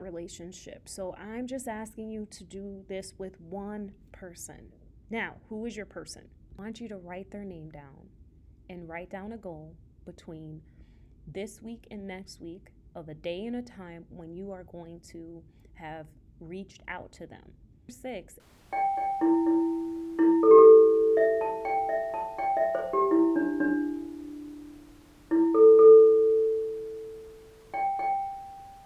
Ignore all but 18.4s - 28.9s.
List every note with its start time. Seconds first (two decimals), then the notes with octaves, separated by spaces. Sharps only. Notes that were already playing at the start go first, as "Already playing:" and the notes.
18.73 G5
18.97 G5
19.21 E4
19.46 E4
20.19 E4
20.43 A4
20.51 G4
20.58 A4
21.17 E5
21.41 A5
21.65 G5
21.89 E5
22.14 A5
22.38 G5
22.57 E5
22.75 C5
22.93 G4
23.11 E4
23.36 D4
23.60 D4
25.31 E4
25.54 A4
25.79 A4
27.74 G5
27.99 G5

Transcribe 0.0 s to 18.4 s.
relationship. So I'm just asking you to do this with one person. Now, who is your person? I want you to write their name down and write down a goal between this week and next week of a day and a time when you are going to have reached out to them. Six